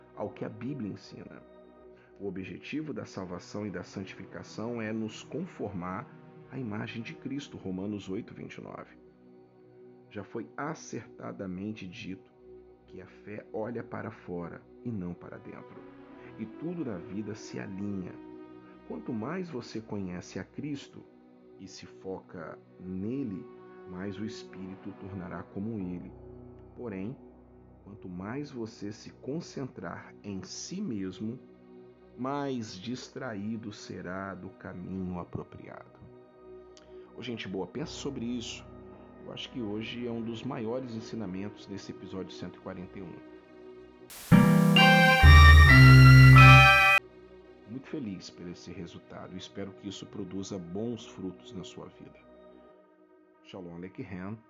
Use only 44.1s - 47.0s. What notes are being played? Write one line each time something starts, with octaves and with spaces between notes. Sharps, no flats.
E3 G3 A#3
C5 G5 F7
D#2 C#3 D6 A#6
C2 C3 F6 B6
D5 G5 E6 D#7